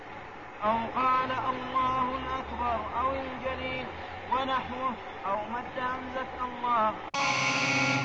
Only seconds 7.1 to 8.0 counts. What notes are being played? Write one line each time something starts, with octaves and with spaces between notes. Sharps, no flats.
C3 C#4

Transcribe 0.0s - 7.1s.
أو قال الله الأكبر أو الجليل. ونحوه أو مد همزة الله